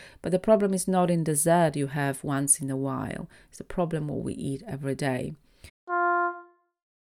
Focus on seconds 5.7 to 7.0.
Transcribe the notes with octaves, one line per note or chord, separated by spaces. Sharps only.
F4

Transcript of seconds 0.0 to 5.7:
but the problem is not in dessert you have once in a while. It's the problem what we eat every day.